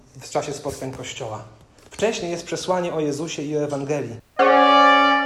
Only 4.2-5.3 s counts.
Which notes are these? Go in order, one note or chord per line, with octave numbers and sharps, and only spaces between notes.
C#4 G#4 C5 D5 F#5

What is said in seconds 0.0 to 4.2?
w czasie spotkań Kościoła. Wcześniej jest przesłanie o Jezusie i o Ewangelii.